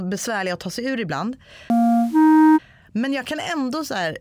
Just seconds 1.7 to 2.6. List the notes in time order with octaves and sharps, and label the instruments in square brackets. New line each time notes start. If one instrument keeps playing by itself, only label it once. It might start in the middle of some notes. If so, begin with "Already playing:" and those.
Already playing: [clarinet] A#3
D#4